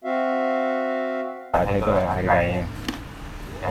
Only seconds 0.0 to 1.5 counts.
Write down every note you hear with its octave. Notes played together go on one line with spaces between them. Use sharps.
C4 F#4 E5 F5